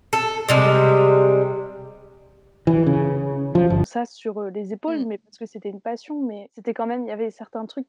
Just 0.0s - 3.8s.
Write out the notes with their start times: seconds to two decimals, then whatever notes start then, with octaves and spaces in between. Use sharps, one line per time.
0.13 A4
0.48 C3 G3 G#3
2.67 E3
2.87 C#3
3.55 F3
3.70 G1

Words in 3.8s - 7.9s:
ça sur euh, les épaules, mm. mais parce que c'était une passion, mais c'était quand même, il y avait certains trucs